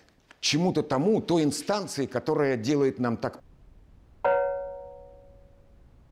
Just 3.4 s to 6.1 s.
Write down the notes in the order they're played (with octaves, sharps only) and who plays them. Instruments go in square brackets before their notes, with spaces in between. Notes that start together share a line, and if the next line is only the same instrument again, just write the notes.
[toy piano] B4 C#5 F#5 A#5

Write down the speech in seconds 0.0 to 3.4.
чему-то тому, той инстанции, которая делает нам так